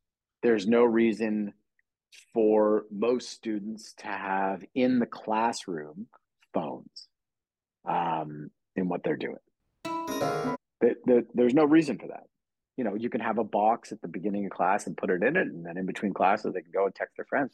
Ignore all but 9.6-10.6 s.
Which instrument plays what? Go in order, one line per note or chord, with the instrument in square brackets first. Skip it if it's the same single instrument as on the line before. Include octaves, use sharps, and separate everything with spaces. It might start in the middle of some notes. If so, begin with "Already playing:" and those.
[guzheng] E4
[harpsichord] G#3 A#4 [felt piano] C#4
[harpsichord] D3 D#3 [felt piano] G#4 [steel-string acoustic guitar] C#5 F5
[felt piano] B3 B5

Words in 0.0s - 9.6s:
There's no reason for most students to have in the classroom phones um, in what they're doing.